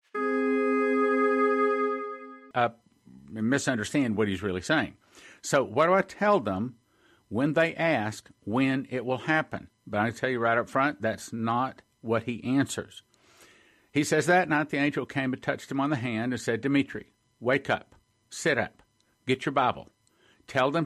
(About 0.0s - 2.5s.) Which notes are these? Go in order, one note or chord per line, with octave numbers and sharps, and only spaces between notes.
C4 G#4